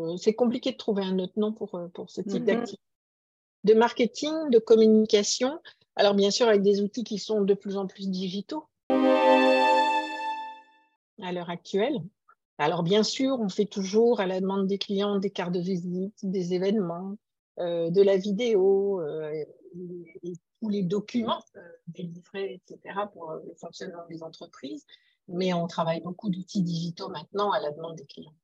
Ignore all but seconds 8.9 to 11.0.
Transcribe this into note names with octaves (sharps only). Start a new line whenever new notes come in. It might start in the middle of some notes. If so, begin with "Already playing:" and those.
Already playing: C4 D#4 G4
A5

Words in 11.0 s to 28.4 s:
à l'heure actuelle. Alors bien sûr, on fait toujours à la demande des clients des cartes de visite, des événements, euh, de la vidéo, euh, et, tous les documents euh, délivrés, etc. pour le fonctionnement des entreprises. Mais on travaille beaucoup d'outils digitaux maintenant à la demande des clients.